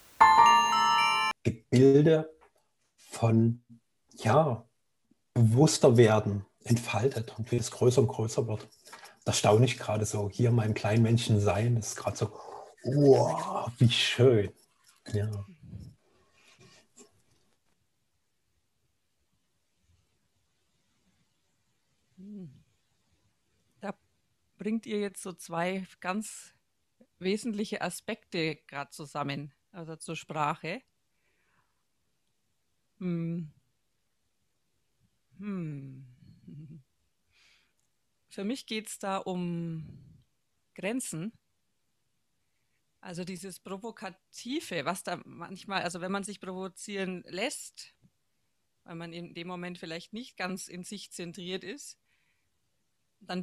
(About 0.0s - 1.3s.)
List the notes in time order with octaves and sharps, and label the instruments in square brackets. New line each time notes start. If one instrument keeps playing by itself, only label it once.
[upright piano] A5 C6 [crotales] A6
[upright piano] A#5 D6
[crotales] F7
E6
D7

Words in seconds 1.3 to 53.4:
Gebilde von, ja, bewusster werden entfaltet und wie es größer und größer wird. Das staune ich gerade so hier in meinem kleinen Menschen sein. Das ist gerade so, wow, wie schön. Ja. Bringt ihr jetzt so zwei ganz wesentliche Aspekte gerade zusammen, also zur Sprache. Hm. Hm. Für mich geht es da um Grenzen. Also dieses Provokative, was da manchmal, also wenn man sich provozieren lässt, weil man in dem Moment vielleicht nicht ganz in sich zentriert ist, dann